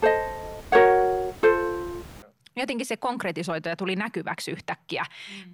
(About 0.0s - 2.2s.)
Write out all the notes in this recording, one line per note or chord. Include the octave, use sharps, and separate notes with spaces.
A4 C5 D#5
F#4 A#4 C#5 F#5
F4 A4 C5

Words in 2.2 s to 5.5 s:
jotenkin se konkretisoitu ja tuli näkyväksi yhtäkkiä, mm.